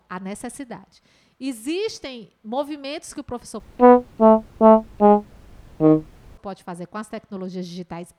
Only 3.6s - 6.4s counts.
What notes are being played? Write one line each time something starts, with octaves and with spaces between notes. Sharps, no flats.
B3
A3
A3
G#3
D#3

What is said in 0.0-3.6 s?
a necessidade. Existem movimentos que o professor